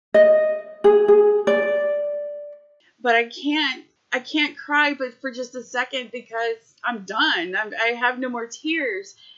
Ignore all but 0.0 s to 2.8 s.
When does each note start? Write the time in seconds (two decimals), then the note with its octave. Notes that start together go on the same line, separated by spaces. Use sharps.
0.14 D#5
0.84 G#4
1.08 G#4
1.47 D5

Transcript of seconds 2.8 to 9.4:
but I can't. I can't cry, but for just a second because I'm done. I'm, I have no more tears.